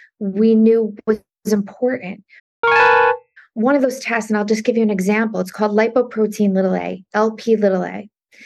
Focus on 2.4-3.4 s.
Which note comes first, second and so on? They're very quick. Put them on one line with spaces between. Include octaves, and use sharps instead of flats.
A#4 C#6 G#5 A5 B4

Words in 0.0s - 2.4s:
we knew was important.